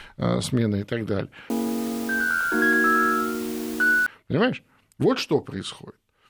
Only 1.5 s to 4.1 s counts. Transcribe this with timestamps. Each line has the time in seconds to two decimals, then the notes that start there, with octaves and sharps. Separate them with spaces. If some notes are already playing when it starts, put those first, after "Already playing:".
Already playing: A#3 C#4 E4 G#4
2.09 G6
2.20 F#6
2.31 F6
2.41 F6
2.52 A#3 D#4 F#4 G#6
2.62 G#6
2.73 G#6
2.84 E6
2.95 F6
3.80 F#6